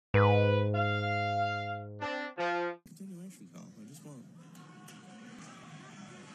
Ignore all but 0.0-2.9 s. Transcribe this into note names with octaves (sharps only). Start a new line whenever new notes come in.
G#2 B4
F5
C4 D4
F3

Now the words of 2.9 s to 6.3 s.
continuation call. I just won't.